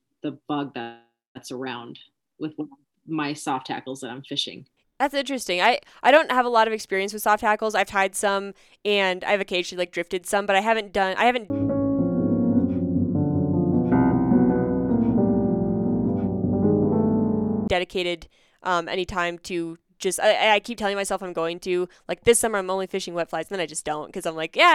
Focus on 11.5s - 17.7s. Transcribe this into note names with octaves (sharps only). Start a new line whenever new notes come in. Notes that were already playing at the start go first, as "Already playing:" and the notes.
Already playing: G#2 C#4
A1
C#4
A1
F3 C4
G#2 B3
A#3
A1 A#3
B3
F#2 C4
F3
G1
D3
F#2
F3
B2
C2
C2
F#3 B3
B2 B3
C2
A2 A#3
B1
G3
B1
F3
A2
B1
G2
F#3
G1
G3
D#3 G#3
G2
A3